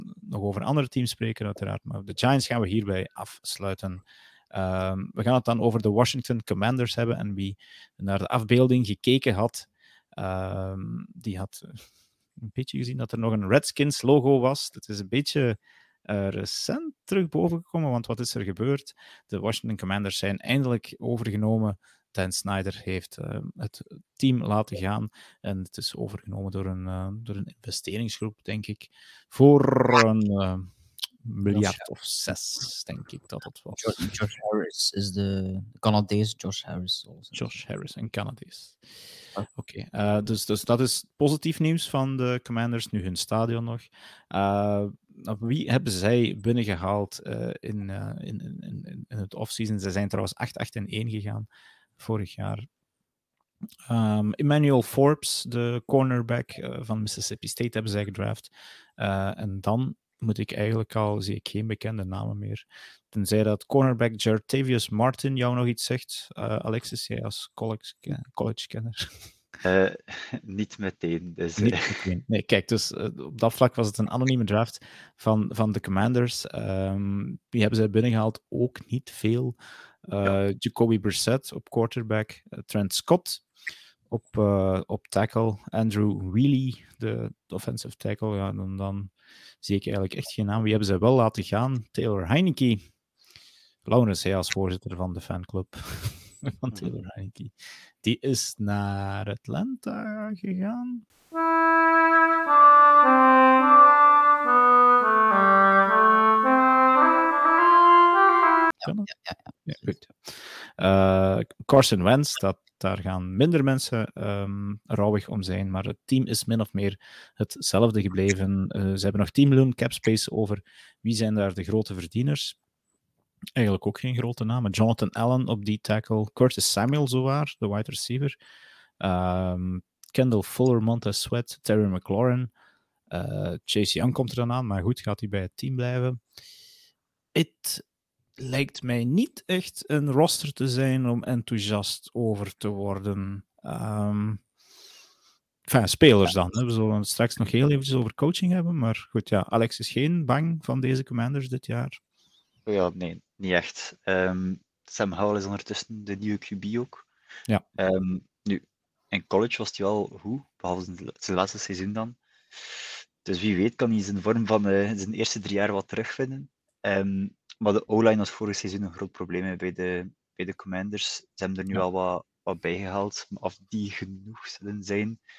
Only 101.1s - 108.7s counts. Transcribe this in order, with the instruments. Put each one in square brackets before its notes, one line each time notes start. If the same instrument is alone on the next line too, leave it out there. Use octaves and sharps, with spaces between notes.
[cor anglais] E4
D4
C4
D4
B3
A3
G3
A3
C4
D4
E4
D4
E4
F4
G4
F4
E4